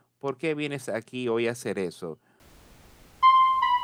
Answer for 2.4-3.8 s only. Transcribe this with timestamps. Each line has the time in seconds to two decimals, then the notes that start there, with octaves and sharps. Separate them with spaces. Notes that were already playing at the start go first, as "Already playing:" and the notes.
3.23 C6
3.62 B5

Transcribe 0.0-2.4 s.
¿por qué vienes aquí hoy a hacer eso?